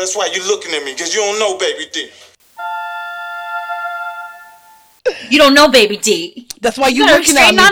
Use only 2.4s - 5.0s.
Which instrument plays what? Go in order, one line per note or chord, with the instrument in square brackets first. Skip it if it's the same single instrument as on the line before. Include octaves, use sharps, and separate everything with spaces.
[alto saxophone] F5 [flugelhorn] A5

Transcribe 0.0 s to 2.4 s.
That's why you looking at me, because you don't know Baby D.